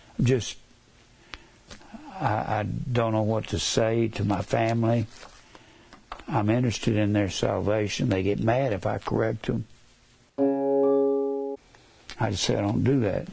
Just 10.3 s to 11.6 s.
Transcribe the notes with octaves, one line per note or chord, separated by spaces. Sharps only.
C#3
D6